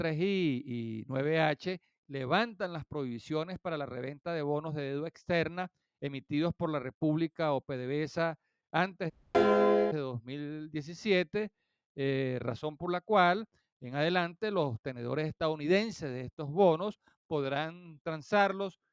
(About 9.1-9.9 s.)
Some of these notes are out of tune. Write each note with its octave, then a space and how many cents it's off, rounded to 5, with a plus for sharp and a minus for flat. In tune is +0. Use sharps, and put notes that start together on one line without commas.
G#3 +0 C4 -40 F4 -35